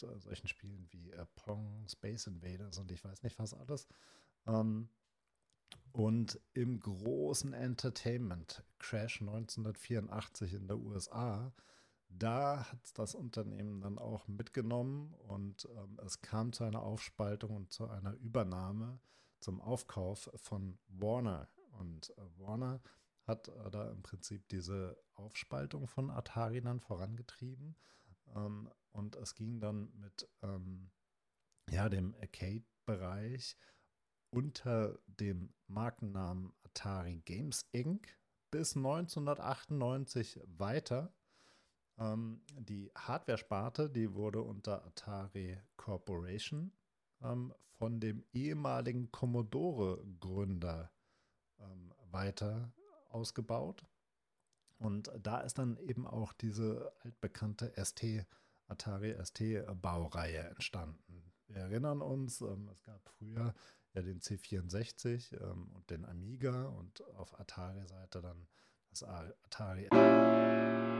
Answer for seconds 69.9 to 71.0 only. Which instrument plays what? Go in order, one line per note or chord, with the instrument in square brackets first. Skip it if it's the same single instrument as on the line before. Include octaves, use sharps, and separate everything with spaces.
[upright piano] A#2 G3 C#4 E4